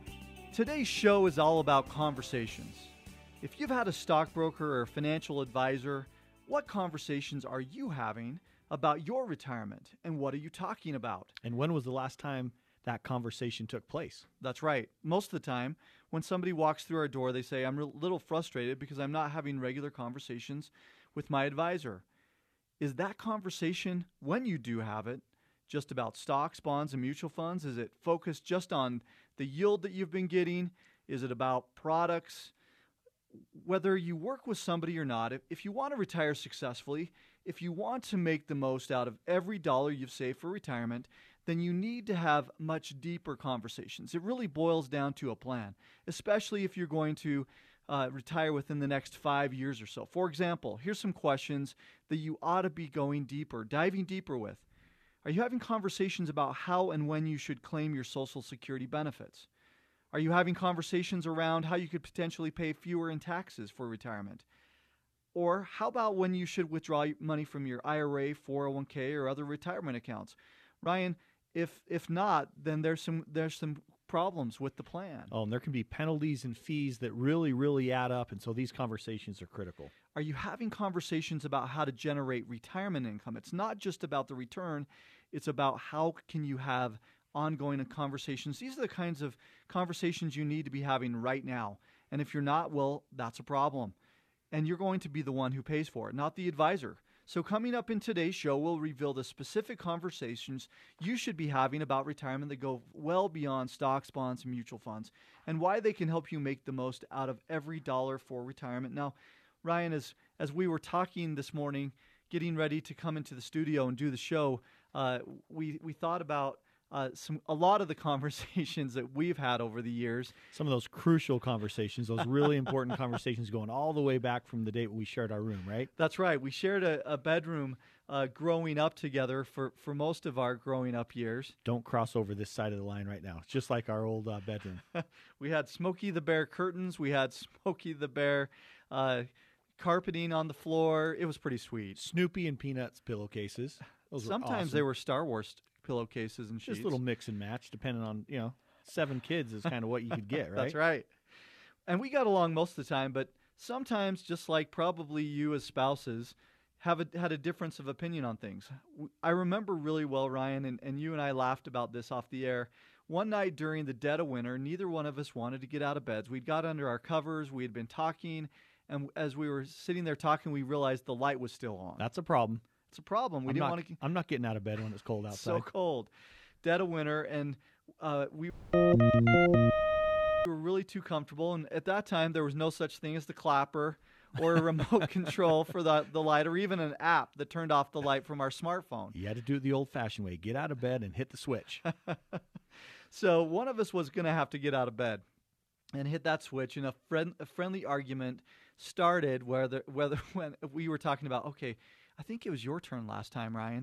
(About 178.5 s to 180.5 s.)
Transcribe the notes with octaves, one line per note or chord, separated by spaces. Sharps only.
F3 D#5
A#2
D#5
A#2
F5
F3
A#2 D#5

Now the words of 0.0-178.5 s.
Today's show is all about conversations. If you've had a stockbroker or a financial advisor, what conversations are you having about your retirement and what are you talking about? And when was the last time that conversation took place? That's right. Most of the time, when somebody walks through our door, they say, I'm a little frustrated because I'm not having regular conversations with my advisor. Is that conversation, when you do have it, just about stocks, bonds, and mutual funds? Is it focused just on the yield that you've been getting? Is it about products? Whether you work with somebody or not, if, you want to retire successfully, if you want to make the most out of every dollar you've saved for retirement, then you need to have much deeper conversations. It really boils down to a plan, especially if you're going to uh, retire within the next five years or so. For example, here's some questions that you ought to be going deeper, diving deeper with. Are you having conversations about how and when you should claim your Social Security benefits? Are you having conversations around how you could potentially pay fewer in taxes for retirement? Or how about when you should withdraw money from your IRA, 401k, or other retirement accounts? Ryan, if if not, then there's some there's some problems with the plan. Oh, and there can be penalties and fees that really, really add up. And so these conversations are critical. Are you having conversations about how to generate retirement income? It's not just about the return, it's about how can you have ongoing conversations. These are the kinds of conversations you need to be having right now. And if you're not, well, that's a problem. And you're going to be the one who pays for it, not the advisor. So, coming up in today's show, we'll reveal the specific conversations you should be having about retirement that go well beyond stocks, bonds, and mutual funds, and why they can help you make the most out of every dollar for retirement. Now, Ryan, as, as we were talking this morning, getting ready to come into the studio and do the show, uh, we, we thought about uh, some a lot of the conversations that we've had over the years. Some of those crucial conversations, those really important conversations, going all the way back from the date we shared our room, right? That's right. We shared a, a bedroom uh, growing up together for for most of our growing up years. Don't cross over this side of the line right now. It's just like our old uh, bedroom. we had Smokey the Bear curtains. We had Smokey the Bear uh, carpeting on the floor. It was pretty sweet. Snoopy and Peanuts pillowcases. Those Sometimes awesome. they were Star Wars pillowcases and sheets. Just a little mix and match, depending on you know seven kids is kind of what you could get, right? That's right. And we got along most of the time, but sometimes, just like probably you as spouses, have a, had a difference of opinion on things. I remember really well, Ryan, and, and you and I laughed about this off the air. One night during the dead of winter, neither one of us wanted to get out of beds. We'd got under our covers, we had been talking, and as we were sitting there talking, we realized the light was still on. That's a problem. It's a problem. We I'm didn't want to. I'm not getting out of bed when it's cold outside. so cold, dead of winter, and uh, we